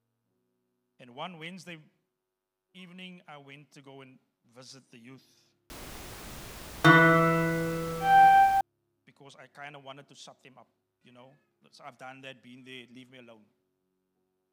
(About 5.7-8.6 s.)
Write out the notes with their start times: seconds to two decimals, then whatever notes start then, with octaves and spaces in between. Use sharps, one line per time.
6.84 E3
8.02 G5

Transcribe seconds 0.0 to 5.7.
And one Wednesday evening, I went to go and visit the youth